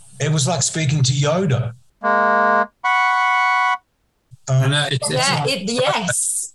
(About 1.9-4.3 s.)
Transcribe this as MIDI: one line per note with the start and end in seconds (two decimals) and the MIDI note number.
2.03 2.62 56
2.03 2.62 58
2.84 3.74 78
2.84 3.74 83
2.84 3.74 85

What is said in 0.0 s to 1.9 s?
It was like speaking to Yoda.